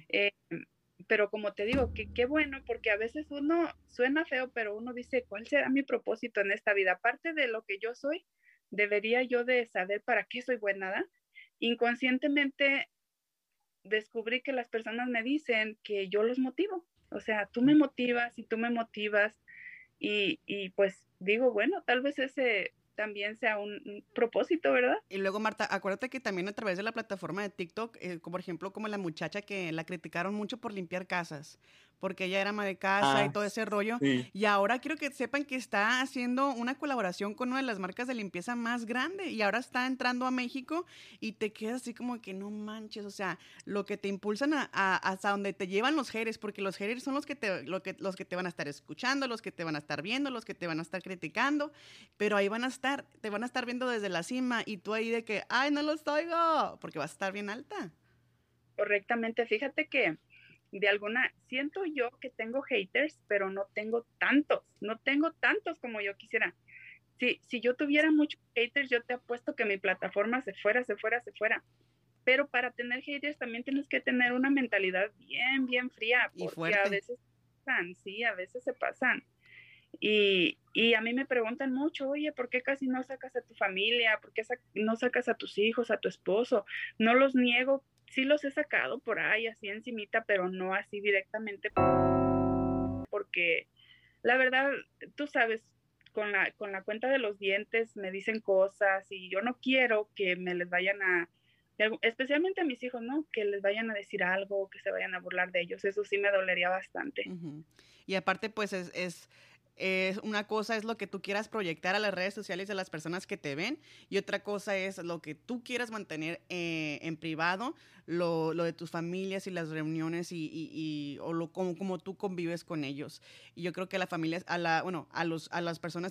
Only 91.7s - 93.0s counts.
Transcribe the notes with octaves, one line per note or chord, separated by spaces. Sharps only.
G1 F#3 C4 E4 F#4 E6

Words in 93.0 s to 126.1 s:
porque la verdad, tú sabes, con la, con la cuenta de los dientes me dicen cosas y yo no quiero que me les vayan a, especialmente a mis hijos, ¿no? Que les vayan a decir algo, que se vayan a burlar de ellos, eso sí me dolería bastante. Y aparte, pues es, es una cosa es lo que tú quieras proyectar a las redes sociales de las personas que te ven y otra cosa es lo que tú quieras mantener eh, en privado, lo, de tus familias y las reuniones y, o lo como, como, tú convives con ellos. Y yo creo que a la familia, a la, bueno, a los, a las personas